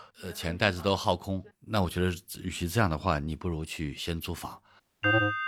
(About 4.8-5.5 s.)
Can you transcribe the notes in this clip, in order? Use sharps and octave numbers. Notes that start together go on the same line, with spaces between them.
G#2 D#6 G6 C7 F7
A2
G#2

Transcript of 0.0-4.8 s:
呃钱袋子都耗空。那我觉得，与其这样的话，你不如去先租房。